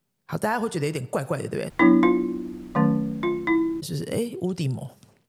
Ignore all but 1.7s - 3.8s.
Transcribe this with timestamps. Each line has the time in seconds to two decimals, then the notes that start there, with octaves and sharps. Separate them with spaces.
1.79 F#3 B3 D4 E4
2.03 F4
2.75 D#3 F#3 A3 C#4
3.23 F4
3.47 E4